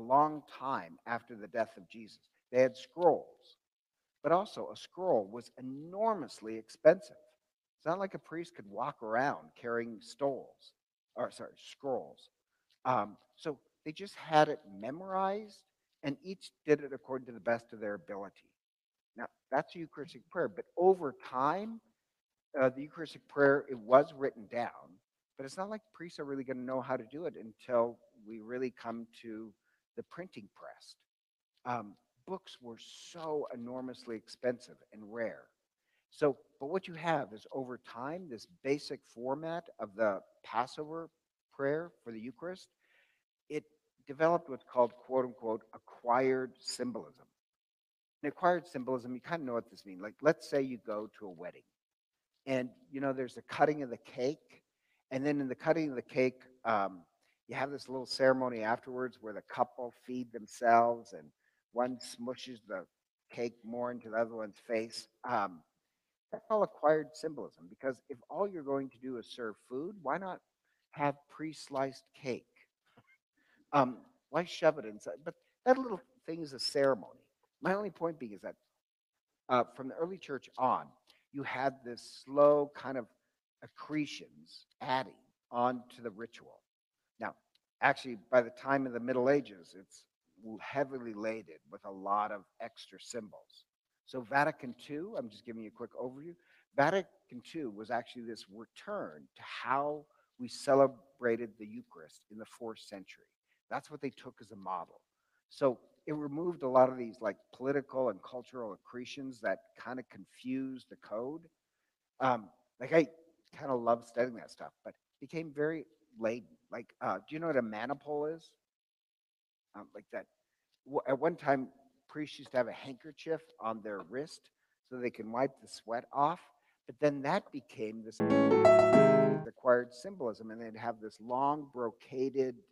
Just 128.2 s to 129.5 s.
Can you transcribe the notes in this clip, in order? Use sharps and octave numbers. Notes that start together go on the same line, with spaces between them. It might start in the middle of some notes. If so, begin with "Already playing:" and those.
Already playing: A2 E3 G#3
C#4
A2 F#3 A4
E5
E5
C3 D#3 G#3 E5